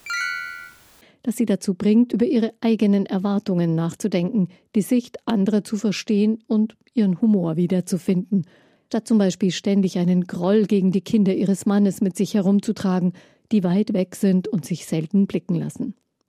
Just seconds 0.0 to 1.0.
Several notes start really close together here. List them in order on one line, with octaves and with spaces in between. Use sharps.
D7 F6 B6 C#7 F#6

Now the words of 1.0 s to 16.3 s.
das sie dazu bringt, über ihre eigenen Erwartungen nachzudenken, die Sicht anderer zu verstehen und ihren Humor wiederzufinden, statt zum Beispiel ständig einen Groll gegen die Kinder ihres Mannes mit sich herumzutragen, die weit weg sind und sich selten blicken lassen.